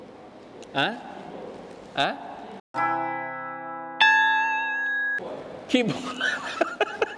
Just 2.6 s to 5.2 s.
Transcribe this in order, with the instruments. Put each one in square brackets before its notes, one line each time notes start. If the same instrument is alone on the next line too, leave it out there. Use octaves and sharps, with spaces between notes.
[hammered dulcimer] C3 E3 E4
[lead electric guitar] A5 [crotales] G#6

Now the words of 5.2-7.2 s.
ขี้บ่น